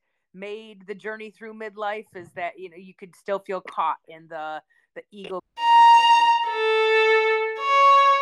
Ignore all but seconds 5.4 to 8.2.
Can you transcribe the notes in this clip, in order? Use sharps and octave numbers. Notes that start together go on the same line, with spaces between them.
A#5
A4
C#5